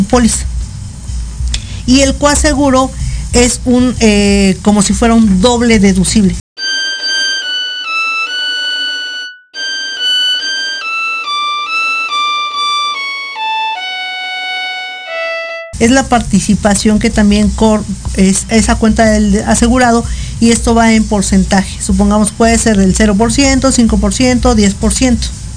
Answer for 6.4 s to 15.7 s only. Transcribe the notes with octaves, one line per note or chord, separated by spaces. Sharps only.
G6
G6
F#6
E6
F#6
G6
F#6
G6
E6
D6
E6
D6
D6
C#6
A5
F#5
E5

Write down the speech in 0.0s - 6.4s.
póliza. Y el coaseguro es un eh, como si fuera un doble deducible.